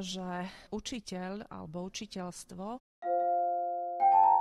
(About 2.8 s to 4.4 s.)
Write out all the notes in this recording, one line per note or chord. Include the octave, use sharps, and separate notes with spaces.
F4 C5 F5
F5
G5
A5
A#5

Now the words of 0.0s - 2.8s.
že učiteľ alebo učiteľstvo,